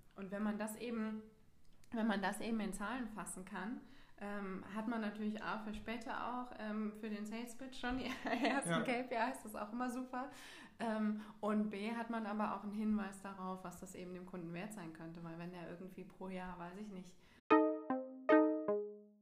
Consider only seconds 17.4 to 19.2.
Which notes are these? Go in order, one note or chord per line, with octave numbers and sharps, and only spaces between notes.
D#4 A4 D#5
C4
D#4 A4 D#5
G#3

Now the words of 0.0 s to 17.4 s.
und wenn man das eben, wenn man das eben in Zahlen fassen kann, ähm, hat man natürlich A für später auch ähm, für den Sales Pitch schon die ersten Ja. KPIs, das ist auch immer super. Ähm, und B hat man aber auch einen Hinweis darauf, was das eben dem Kunden wert sein könnte, weil wenn der irgendwie pro Jahr, weiß ich nicht,